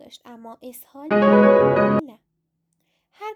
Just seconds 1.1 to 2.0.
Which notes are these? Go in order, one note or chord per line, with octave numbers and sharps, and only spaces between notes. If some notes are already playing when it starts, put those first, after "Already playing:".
G#3 D#5
C#5
G#3
B4
G#3 C#5
C#3
G#3 D#5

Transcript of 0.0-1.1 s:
داشت اما اسهال